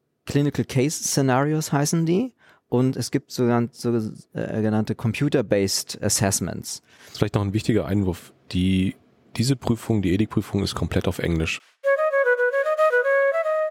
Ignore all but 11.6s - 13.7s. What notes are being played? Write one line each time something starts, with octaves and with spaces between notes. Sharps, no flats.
C#5
D#5
C#5
B4
B4
C#5
D#5
D#5
B4
C#5
E5
D#5